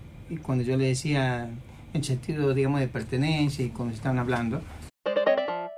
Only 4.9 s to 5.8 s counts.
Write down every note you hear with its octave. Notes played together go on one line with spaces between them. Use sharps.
G#3 C5 D5
C5 D5
C4 C#5 D#5
D5 E5
F3